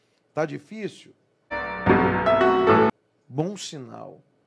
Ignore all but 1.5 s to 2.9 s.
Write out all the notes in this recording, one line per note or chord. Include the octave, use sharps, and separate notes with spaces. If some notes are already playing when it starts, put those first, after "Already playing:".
Already playing: B1 D5
B1 B2
E5
F#4
A2 E3 A4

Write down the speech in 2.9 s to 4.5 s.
Bom sinal.